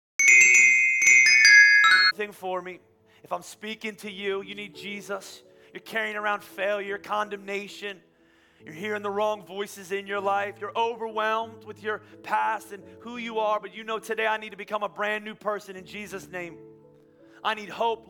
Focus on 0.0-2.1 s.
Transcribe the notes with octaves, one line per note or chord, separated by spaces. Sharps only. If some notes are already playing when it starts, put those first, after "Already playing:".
C#7
C7 D#7
C#7 E7
C7 D#7
C#7
C7 D#7
A6 C#7
G#6 C7
E6
F#6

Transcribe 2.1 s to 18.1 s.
thing for me. If I'm speaking to you, you need Jesus. You're carrying around failure, condemnation. You're hearing the wrong voices in your life. You're overwhelmed with your past and who you are, but you know today I need to become a brand new person in Jesus' name. I need hope,